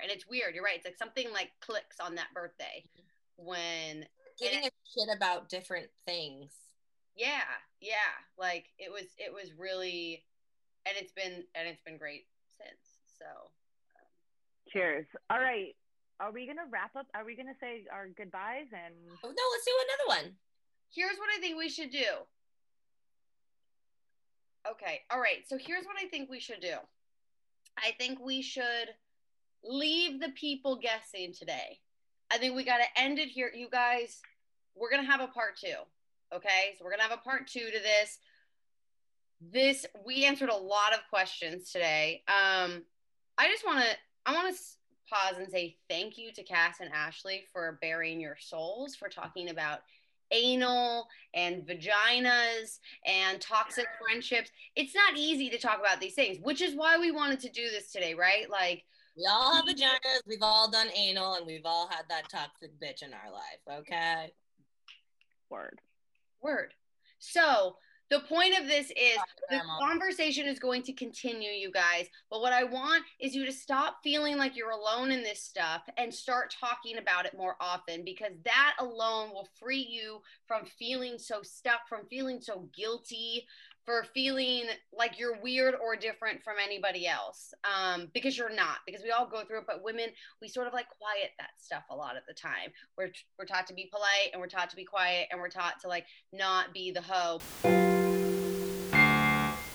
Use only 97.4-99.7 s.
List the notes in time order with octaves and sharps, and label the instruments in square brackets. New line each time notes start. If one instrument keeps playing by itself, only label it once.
[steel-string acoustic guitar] F3 F#3 G4 [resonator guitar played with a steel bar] F4 [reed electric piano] B4
[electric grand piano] D2 C7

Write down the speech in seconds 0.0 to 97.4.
And it's weird, you're right. It's like something like clicks on that birthday when Giving a shit about different things. yeah yeah like it was it was really and it's been and it's been great since so Cheers. All right. Are we gonna wrap up? Are we gonna say our goodbyes and Oh, no, let's do another one. here's what i think we should do. Okay all right so here's what i think we should do. I think we should leave the people guessing today. I think we got to end it here. You guys we're gonna have a part two okay? So we're gonna have a part two to this. This we answered a lot of questions today. Um i just want to i want to pause and say thank you to cass and ashley for burying your souls for talking about anal and vaginas and toxic friendships it's not easy to talk about these things which is why we wanted to do this today right like We all have vaginas, we've all done anal, and we've all had that toxic bitch in our life, okay? word? word so the point of this is the conversation is going to continue, you guys. But what I want is you to stop feeling like you're alone in this stuff and start talking about it more often because that alone will free you from feeling so stuck, from feeling so guilty, for feeling like you're weird or different from anybody else. Um, because you're not, because we all go through it. But women, we sort of like quiet that stuff a lot of the time. We're, we're taught to be polite and we're taught to be quiet and we're taught to like not be the hoe.